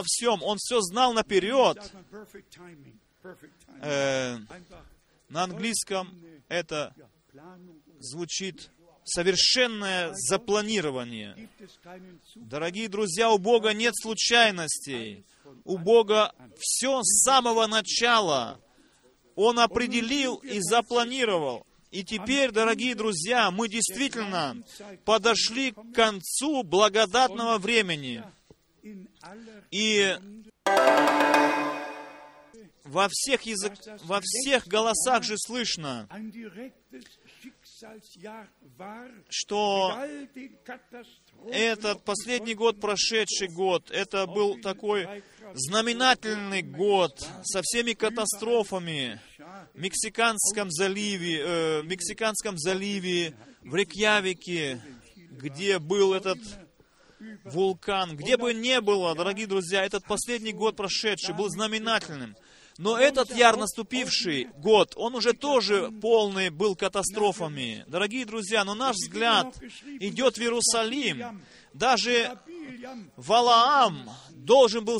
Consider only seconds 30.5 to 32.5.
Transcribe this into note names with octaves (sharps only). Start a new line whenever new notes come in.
G3
C3
D3
D3
D3
D3
D3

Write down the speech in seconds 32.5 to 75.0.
во всех, язык, во всех голосах же слышно, что этот последний год, прошедший год, это был такой знаменательный год со всеми катастрофами в Мексиканском заливе, э, в Мексиканском заливе, в Рекьявике, где был этот вулкан, где бы ни было, дорогие друзья, этот последний год прошедший был знаменательным. Но этот яр наступивший год, он уже тоже полный был катастрофами. Дорогие друзья, но наш взгляд идет в Иерусалим. Даже Валаам должен был